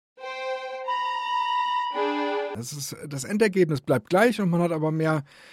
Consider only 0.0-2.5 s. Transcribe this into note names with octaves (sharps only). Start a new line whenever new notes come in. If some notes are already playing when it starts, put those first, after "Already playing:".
C5 G5
A#5 B5
D4 G#4 G5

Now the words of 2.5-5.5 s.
Es ist, das Endergebnis bleibt gleich und man hat aber mehr,